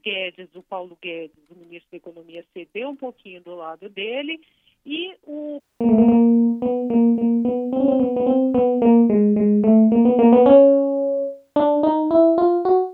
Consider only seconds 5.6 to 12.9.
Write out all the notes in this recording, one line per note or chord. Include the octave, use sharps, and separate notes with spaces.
A#3
A3
A#3
A#3
B3
A#3
A#3
B3
C4
C#4
C4
B3
B3
C4
B3
A#3
G#3
G#3
A3
A#3
B3
A#3
B3
C#4
D4
D#4
E4
F4
F#4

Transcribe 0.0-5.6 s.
Guedes, o Paulo Guedes, o ministro da Economia, ceder um pouquinho do lado dele e o